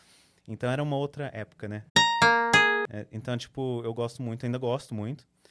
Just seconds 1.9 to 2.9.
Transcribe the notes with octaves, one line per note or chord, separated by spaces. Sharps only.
A#5
A#3
G#4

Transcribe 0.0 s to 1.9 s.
Então era uma outra época, né?